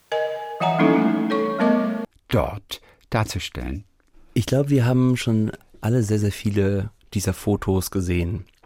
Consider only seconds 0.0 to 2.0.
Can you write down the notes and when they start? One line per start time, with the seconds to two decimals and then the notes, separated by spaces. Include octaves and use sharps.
0.12 A#4 D#5 G#5
0.60 E3 F3 E5 F#5 G#5 A#5
0.79 G3 A#3 C#4 D#4 E4 A4
0.96 A3
1.30 A4 C#5 C#6
1.59 G3 A3 B3 A#4 D#5 D6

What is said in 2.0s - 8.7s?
dort darzustellen? Ich glaube, wir haben schon alle sehr, sehr viele dieser Fotos gesehen.